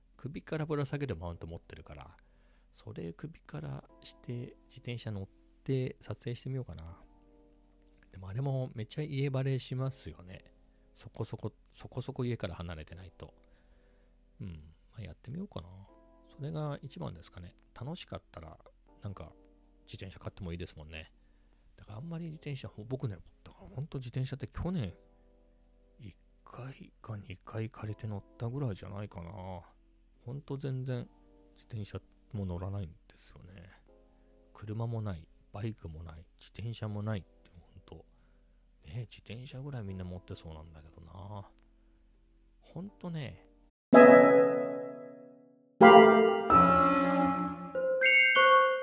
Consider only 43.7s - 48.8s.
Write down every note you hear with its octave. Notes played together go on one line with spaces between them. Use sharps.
B3 C#4 B4 D#5 E5 G#5
A3 G4 A#4 F5 B5
F3 C#4 D4 E6
C5
G6 C7 C#7 F7
C5 C#6 F#6 G7